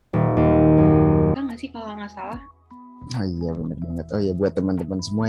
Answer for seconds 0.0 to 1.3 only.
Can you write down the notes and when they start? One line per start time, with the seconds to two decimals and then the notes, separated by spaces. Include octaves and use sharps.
0.13 D#1
0.37 D#2
0.77 F#2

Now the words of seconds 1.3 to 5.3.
nggak sih kalau nggak salah? Oh iya benar banget. Oh iya buat teman-teman semua